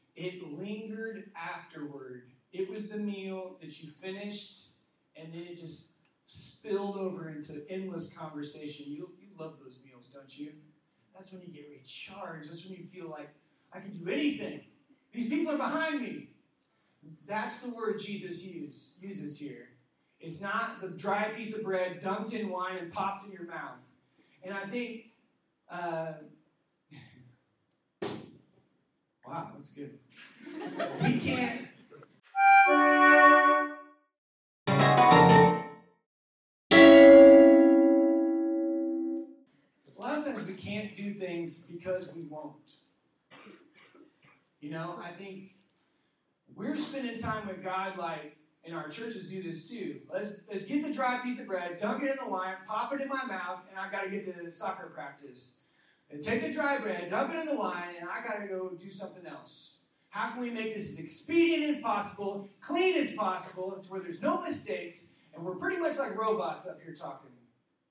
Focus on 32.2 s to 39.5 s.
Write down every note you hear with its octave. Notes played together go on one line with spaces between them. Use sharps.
G5 F6
D4 F#4 D5 C#6
C#3 G3
F#4 G#4 C5 D#5 E5
B3 F#4 B4 F#5
F2 C#3 D4 A#4 A#5
A3 C4 A#4
C4 C#4 E4 C#5 E5 F5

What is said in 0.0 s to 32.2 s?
It lingered afterward. It was the meal that you finished, and then it just spilled over into endless conversation. You, you love those meals, don't you? That's when you get recharged. That's when you feel like, I can do anything. These people are behind me. That's the word Jesus use, uses here. It's not the dry piece of bread dunked in wine and popped in your mouth. And I think, uh, wow, that's good. we can't,